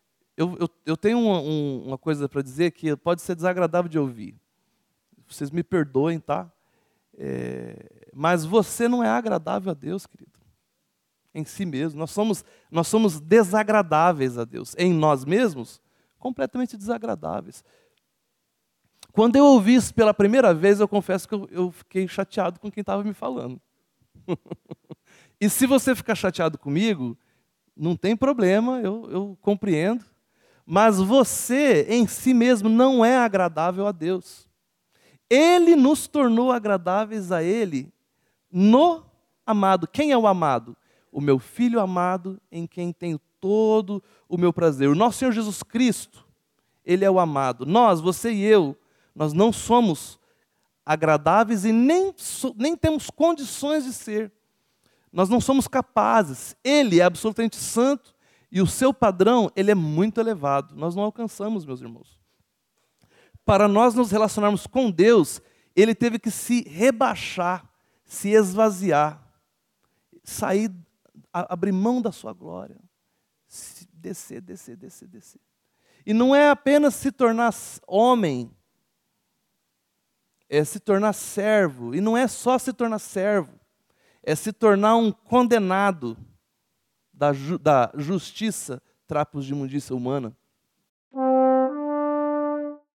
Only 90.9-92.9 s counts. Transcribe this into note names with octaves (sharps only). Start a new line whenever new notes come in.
C4
D4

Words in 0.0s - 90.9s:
Eu, eu, eu tenho uma, um, uma coisa para dizer que pode ser desagradável de ouvir. Vocês me perdoem, tá? É, mas você não é agradável a Deus, querido. Em si mesmo. Nós somos, nós somos desagradáveis a Deus. Em nós mesmos, completamente desagradáveis. Quando eu ouvi isso pela primeira vez, eu confesso que eu, eu fiquei chateado com quem estava me falando. E se você ficar chateado comigo, não tem problema, eu, eu compreendo. Mas você em si mesmo não é agradável a Deus. Ele nos tornou agradáveis a Ele no amado. Quem é o amado? O meu filho amado, em quem tenho todo o meu prazer. O nosso Senhor Jesus Cristo, Ele é o amado. Nós, você e eu, nós não somos agradáveis e nem, nem temos condições de ser. Nós não somos capazes. Ele é absolutamente santo e o seu padrão, ele é muito elevado. Nós não alcançamos, meus irmãos. Para nós nos relacionarmos com Deus, ele teve que se rebaixar, se esvaziar, sair, abrir mão da sua glória, descer, descer, descer, descer. E não é apenas se tornar homem, é se tornar servo. E não é só se tornar servo, é se tornar um condenado da, ju da justiça, trapos de imundícia humana.